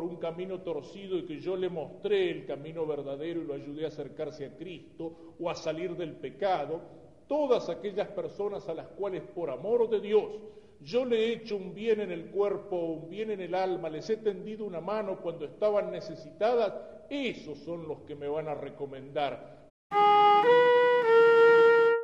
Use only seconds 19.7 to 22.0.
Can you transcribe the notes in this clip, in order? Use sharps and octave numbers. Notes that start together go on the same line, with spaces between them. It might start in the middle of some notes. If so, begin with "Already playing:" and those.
G#4
B4
A#4